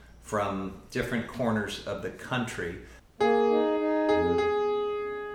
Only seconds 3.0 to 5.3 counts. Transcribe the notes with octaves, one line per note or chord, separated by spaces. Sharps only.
A#3 G#4
D#4
D#4
F2 G#4
G#4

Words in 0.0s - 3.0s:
from different corners of the country.